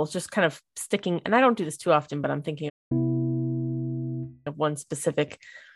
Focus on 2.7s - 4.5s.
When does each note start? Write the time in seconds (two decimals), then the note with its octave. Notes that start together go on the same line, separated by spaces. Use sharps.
2.91 C3 B3 E4